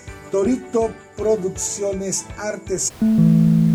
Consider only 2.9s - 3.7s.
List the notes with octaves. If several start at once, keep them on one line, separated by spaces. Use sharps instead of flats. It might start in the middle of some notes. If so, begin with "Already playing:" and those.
A3
E3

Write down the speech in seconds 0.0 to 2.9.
Torito Producciones Artes